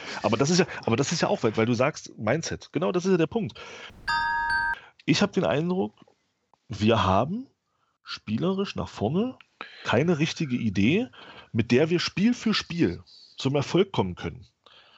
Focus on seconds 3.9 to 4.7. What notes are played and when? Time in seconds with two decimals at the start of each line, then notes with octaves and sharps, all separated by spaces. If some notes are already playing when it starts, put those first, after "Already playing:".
4.08 A#5 D#6 G6 G#6
4.50 G6